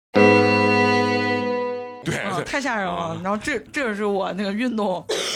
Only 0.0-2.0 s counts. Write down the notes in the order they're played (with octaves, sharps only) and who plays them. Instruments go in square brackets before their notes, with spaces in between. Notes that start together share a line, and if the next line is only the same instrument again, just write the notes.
[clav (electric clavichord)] G#2 [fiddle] B3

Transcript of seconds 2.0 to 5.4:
对啊，太吓人了！然后这这是我那个运动